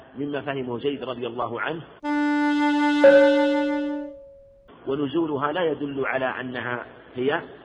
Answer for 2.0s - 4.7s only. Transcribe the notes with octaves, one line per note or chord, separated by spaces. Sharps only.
D4
C#5